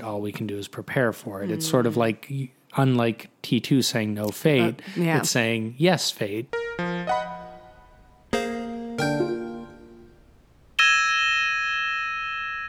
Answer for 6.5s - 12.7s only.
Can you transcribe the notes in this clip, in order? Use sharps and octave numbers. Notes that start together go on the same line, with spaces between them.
A#4
F3
D#5 F#5 B5
A#3 G#4 C5 F5
D3 D4 A#4 G5 G6
F4
E6 G#6 A#6 D#7 E7 G7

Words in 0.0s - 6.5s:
All we can do is prepare for it. It's sort of mm. like unlike T2 saying no fate, yeah. it's saying yes fate.